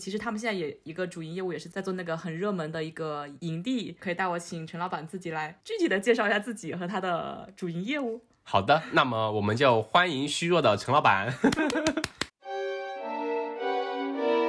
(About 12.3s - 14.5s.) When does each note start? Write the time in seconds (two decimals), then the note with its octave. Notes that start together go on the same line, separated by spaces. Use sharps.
12.44 G4 C#5 G5
12.99 A#3 D4 A#4 E5
13.57 C#4 G4 B4 F#5
14.14 B3 E4 A#4 D5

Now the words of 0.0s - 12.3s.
其实他们现在也一个主营业务也是在做那个很热门的一个营地。可以带我请陈老板自己来具体的介绍一下自己和他的。主营业务，好的，那么我们就欢迎虚弱的陈老板。